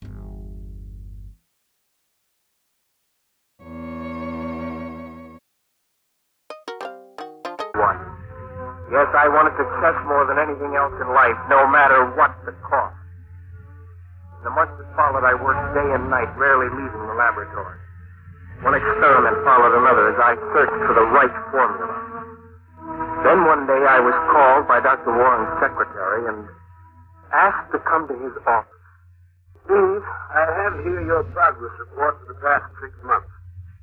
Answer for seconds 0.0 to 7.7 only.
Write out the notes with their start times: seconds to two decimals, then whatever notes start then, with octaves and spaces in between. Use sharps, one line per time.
0.02 G1 E2
3.62 E2 C#5
6.50 D#5
6.68 F#4 A#4
6.81 G3 C4 F5
7.18 D#3 F#4
7.45 F3 D4 F4
7.59 G#3 A4 D#5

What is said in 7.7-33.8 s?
won. Yes, I wanted success more than anything else in life, no matter what the cost. In the months that followed, I worked day and night, rarely leaving the laboratory. One experiment followed another as I searched for the right formula. Then one day I was called by Dr. Warren's secretary and asked to come to his office. Steve, I have here your progress report for the past six months.